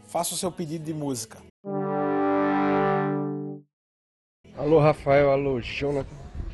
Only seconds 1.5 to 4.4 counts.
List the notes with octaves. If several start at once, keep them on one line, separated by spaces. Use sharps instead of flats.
D3 G3